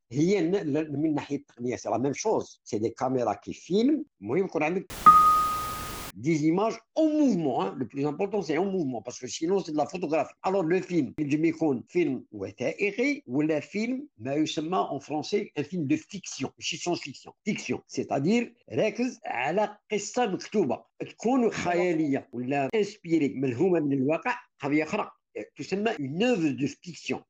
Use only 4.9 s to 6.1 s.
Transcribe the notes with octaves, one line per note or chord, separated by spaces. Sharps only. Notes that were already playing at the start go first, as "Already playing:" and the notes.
D#6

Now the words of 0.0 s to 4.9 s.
هي من ناحيه التقنيه c'est la même chose c'est des caméras qui filment المهم يكون عندك